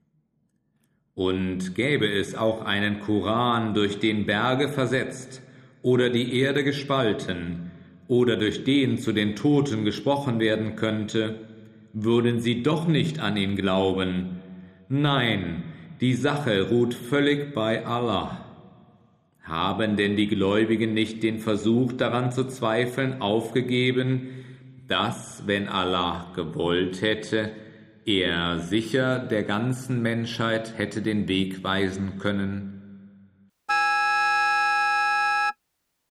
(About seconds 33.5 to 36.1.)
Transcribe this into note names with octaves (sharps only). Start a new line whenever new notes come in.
G#5 E6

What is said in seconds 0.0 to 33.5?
Und gäbe es auch einen Koran durch den Berge versetzt oder die Erde gespalten oder durch den zu den Toten gesprochen werden könnte, würden sie doch nicht an ihn glauben. Nein, die Sache ruht völlig bei Allah. Haben denn die Gläubigen nicht den Versuch daran zu zweifeln aufgegeben, dass, wenn Allah gewollt hätte, er sicher der ganzen Menschheit hätte den Weg weisen können?